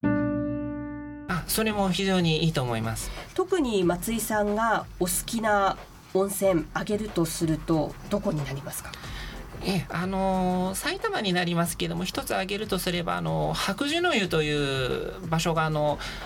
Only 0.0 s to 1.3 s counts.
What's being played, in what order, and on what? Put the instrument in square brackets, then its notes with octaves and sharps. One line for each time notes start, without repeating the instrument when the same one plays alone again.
[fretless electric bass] B1 A#2 G3 B3 [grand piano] D4